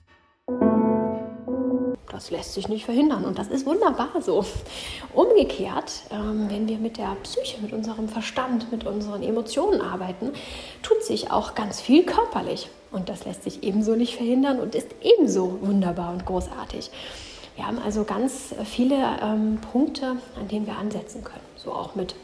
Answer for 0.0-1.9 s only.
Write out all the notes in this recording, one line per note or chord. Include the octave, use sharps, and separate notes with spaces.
B3
A3
B3
B3
C4
B3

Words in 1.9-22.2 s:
Das lässt sich nicht verhindern und das ist wunderbar so. Umgekehrt, ähm, wenn wir mit der Psyche, mit unserem Verstand, mit unseren Emotionen arbeiten, tut sich auch ganz viel körperlich und das lässt sich ebenso nicht verhindern und ist ebenso wunderbar und großartig. Wir haben also ganz viele ähm, Punkte, an denen wir ansetzen können, so auch mit